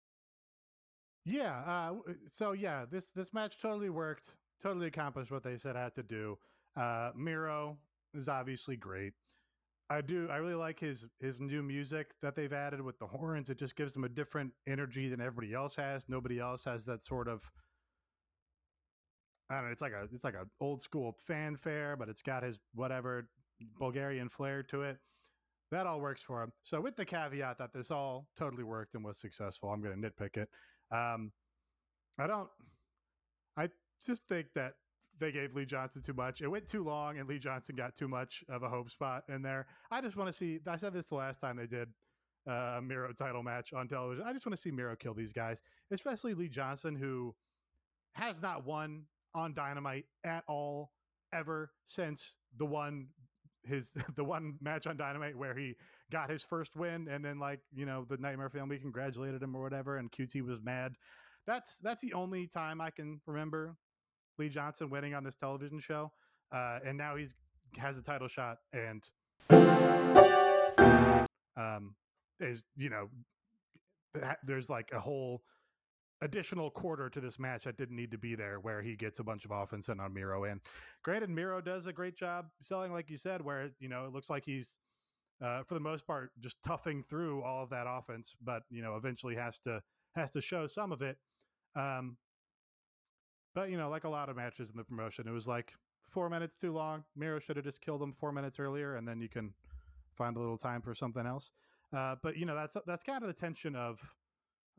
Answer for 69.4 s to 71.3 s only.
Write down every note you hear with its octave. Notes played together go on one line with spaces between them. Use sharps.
D3 E3 F3 A3 C4 F4
F#4 G4 C#5 D5 F#5
A#1 D#2 B2 F4 G4 G6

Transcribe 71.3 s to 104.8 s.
um, is you know there's like a whole additional quarter to this match that didn't need to be there where he gets a bunch of offense and on Miro. And granted Miro does a great job selling like you said where you know it looks like he's uh, for the most part just toughing through all of that offense but you know eventually has to has to show some of it. Um but you know like a lot of matches in the promotion it was like four minutes too long Miro should have just killed him four minutes earlier and then you can find a little time for something else uh, but you know that's that's kind of the tension of